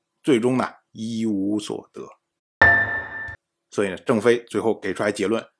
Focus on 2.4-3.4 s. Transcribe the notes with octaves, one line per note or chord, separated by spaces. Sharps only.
A6